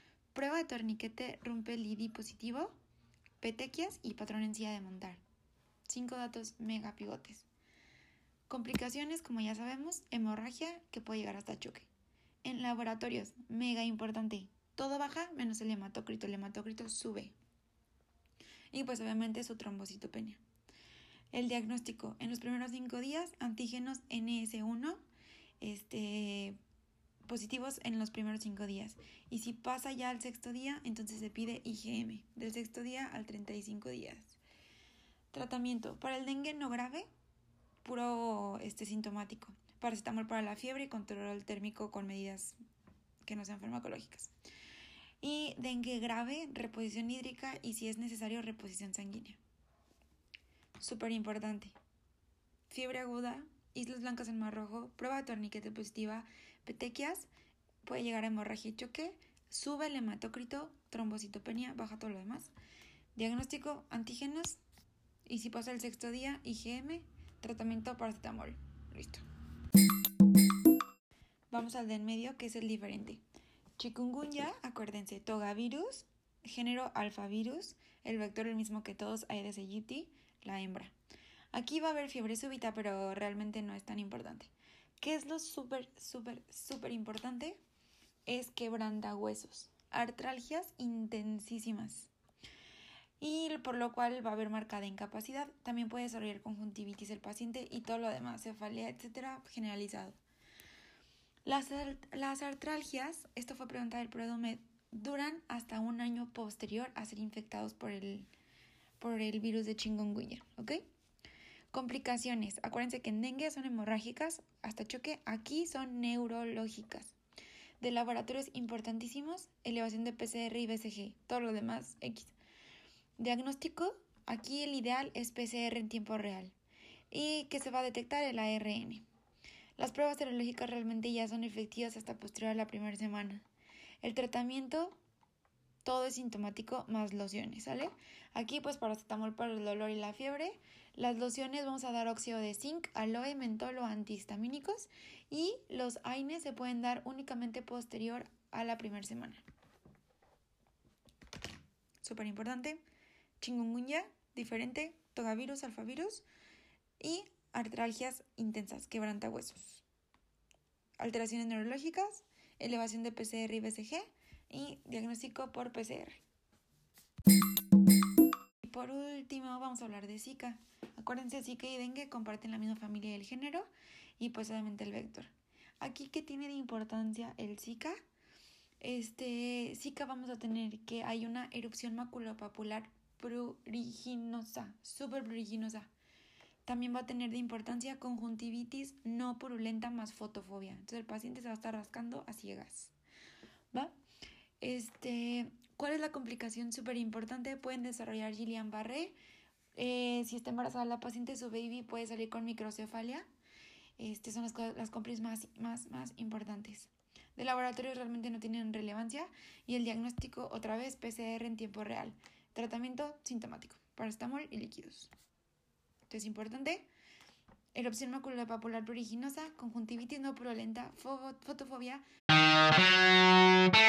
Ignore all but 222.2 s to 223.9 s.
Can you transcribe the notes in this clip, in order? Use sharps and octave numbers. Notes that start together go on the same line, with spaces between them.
D#3
D#3
F#3
A3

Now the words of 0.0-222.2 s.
Prueba de torniquete Rumpel-Levy positivo. Petequias y patrón en silla de montar. Cinco datos mega pivotes. Complicaciones, como ya sabemos, hemorragia que puede llegar hasta choque. En laboratorios, mega importante, todo baja menos el hematócrito. El hematócrito sube. Y pues obviamente su trombocitopenia. El diagnóstico, en los primeros cinco días, antígenos NS1, este, positivos en los primeros cinco días. Y si pasa ya al sexto día, entonces se pide IgM, del sexto día al 35 días. Tratamiento. Para el dengue no grave, puro este, sintomático. Paracetamol para la fiebre y control térmico con medidas que no sean farmacológicas. Y dengue grave, reposición hídrica y si es necesario, reposición sanguínea. Súper importante. Fiebre aguda, islas blancas en mar rojo, prueba de torniquete positiva, petequias, puede llegar a hemorragia y choque, sube el hematócrito, trombocitopenia, baja todo lo demás. Diagnóstico, antígenos, y si pasa el sexto día, IgM, tratamiento paracetamol. Listo. Vamos al de en medio, que es el diferente. Chikungunya, acuérdense, togavirus, género alfavirus, el vector el mismo que todos, Aedes aegypti, la hembra. Aquí va a haber fiebre súbita, pero realmente no es tan importante. ¿Qué es lo súper, súper, súper importante? Es quebranta huesos, artralgias intensísimas y por lo cual va a haber marcada incapacidad. También puede desarrollar conjuntivitis el paciente y todo lo demás, cefalea, etcétera, generalizado. Las, las artralgias, esto fue pregunta del Prodomed, duran hasta un año posterior a ser infectados por el, por el virus de chikungunya, ¿ok? Complicaciones. Acuérdense que en dengue son hemorrágicas hasta choque, aquí son neurológicas. De laboratorios importantísimos, elevación de PCR y BCG, todo lo demás X. Diagnóstico, aquí el ideal es PCR en tiempo real y que se va a detectar el ARN. Las pruebas serológicas realmente ya son efectivas hasta posterior a la primera semana. El tratamiento, todo es sintomático más lociones, ¿sale? Aquí pues paracetamol para el dolor y la fiebre. Las lociones vamos a dar óxido de zinc, aloe, mentol antihistamínicos y los AINES se pueden dar únicamente posterior a la primera semana. Súper importante chingungunya, diferente, togavirus, alfavirus y artralgias intensas, quebrantahuesos. Alteraciones neurológicas, elevación de PCR y BCG y diagnóstico por PCR. Y por último vamos a hablar de Zika. Acuérdense, Zika y dengue comparten la misma familia y el género y pues obviamente el vector. Aquí, ¿qué tiene de importancia el Zika? Este, Zika vamos a tener que hay una erupción maculopapular pruriginosa, súper pruriginosa. También va a tener de importancia conjuntivitis no purulenta más fotofobia. Entonces el paciente se va a estar rascando a ciegas. ¿Va? Este, ¿cuál es la complicación súper importante? Pueden desarrollar Guillain-Barré. Eh, si está embarazada la paciente, su baby puede salir con microcefalia. Estas son las, las más, más, más importantes. De laboratorio realmente no tienen relevancia y el diagnóstico otra vez PCR en tiempo real. Tratamiento sintomático, paracetamol y líquidos. Entonces, importante, erupción maculopapular pruriginosa, conjuntivitis no purulenta, fotofobia,